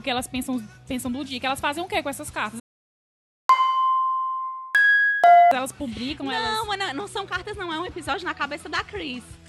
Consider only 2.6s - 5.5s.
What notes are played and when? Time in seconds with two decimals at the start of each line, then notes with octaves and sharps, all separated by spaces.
3.49 C6
4.75 G#6
5.24 F5